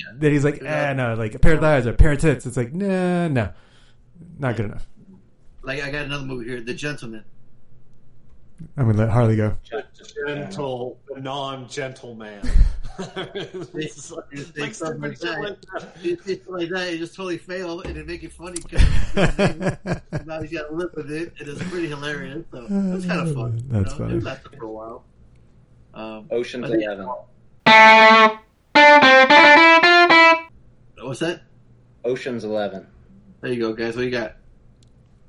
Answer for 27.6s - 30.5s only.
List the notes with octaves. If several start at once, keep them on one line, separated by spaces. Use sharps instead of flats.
A3
D4
C4
D4
E4
D4
E4
F4
E4